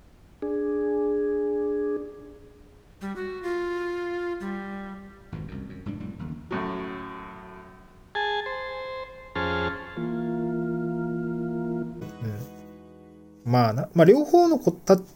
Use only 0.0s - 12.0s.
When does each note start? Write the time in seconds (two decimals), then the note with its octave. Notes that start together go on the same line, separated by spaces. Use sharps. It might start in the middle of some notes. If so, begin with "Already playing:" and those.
0.42 D4 G#4
3.01 G3
3.16 F#4
3.43 F4
4.40 G3
5.32 G#1 F2 B2
5.48 C2 F#2
5.69 F#2
5.86 F1 G#2 G3 D4
6.00 F1 A2 G3
6.19 F#1 D#2 D3
6.51 F#2 A2 F#3
8.15 G#4 G#5 A5
8.46 C5
9.35 F2 C#4 G#4 C5 A5 F6
9.97 E3 A#3 F4